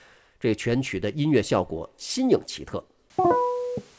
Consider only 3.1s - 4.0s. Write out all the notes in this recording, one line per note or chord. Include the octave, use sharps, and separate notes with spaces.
F#4
F4
B4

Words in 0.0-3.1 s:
这全曲的音乐效果新颖奇特。